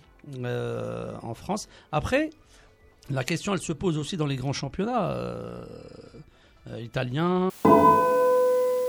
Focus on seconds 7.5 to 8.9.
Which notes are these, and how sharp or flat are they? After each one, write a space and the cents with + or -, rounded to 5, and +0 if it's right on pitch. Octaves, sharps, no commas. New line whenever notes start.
B4 +30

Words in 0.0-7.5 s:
en France Après, la question, elle se pose aussi dans les grands championnats. Euh, italien,